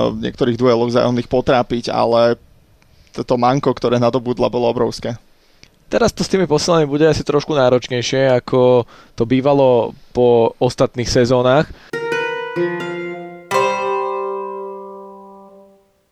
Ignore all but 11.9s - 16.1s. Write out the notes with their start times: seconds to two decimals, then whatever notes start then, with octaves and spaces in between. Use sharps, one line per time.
11.93 A#4
12.12 B4
12.56 F3
12.80 F5
13.51 G3 C5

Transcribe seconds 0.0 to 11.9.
v niektorých dueloch zájomných potrápiť, ale to manko, ktoré nadobudla, bolo obrovské. Teraz to s tými posilami bude asi trošku náročnejšie, ako to bývalo po ostatných sezónach,